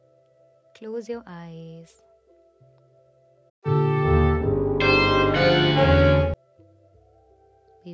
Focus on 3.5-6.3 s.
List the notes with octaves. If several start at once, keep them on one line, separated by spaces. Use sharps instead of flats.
A#2 D3 G4 A4
D#2
G1 C#4 G#4
D3 G3 D#4 C5
D2 F3 F#5
E2 C#4 A4